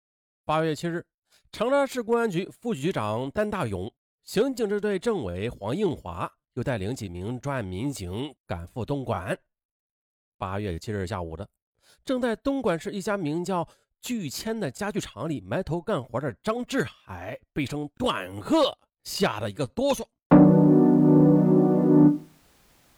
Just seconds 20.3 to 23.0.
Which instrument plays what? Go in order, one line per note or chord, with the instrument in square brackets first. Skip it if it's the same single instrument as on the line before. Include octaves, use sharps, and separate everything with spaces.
[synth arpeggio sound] D#3 F#3 B3 D4